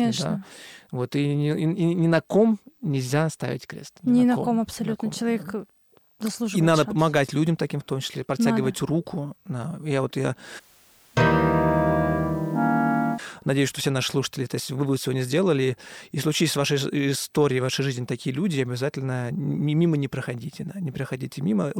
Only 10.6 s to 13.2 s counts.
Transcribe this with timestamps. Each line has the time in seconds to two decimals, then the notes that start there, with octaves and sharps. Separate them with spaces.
11.17 D#2 D#3 E3 G3 A#3
12.54 A#3 C#4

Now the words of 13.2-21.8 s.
надеюсь, что все наши слушатели, то есть вы бы сегодня сделали, и случись в вашей истории, в вашей жизни такие люди, обязательно мимо не проходите, да, не проходите мимо, Ни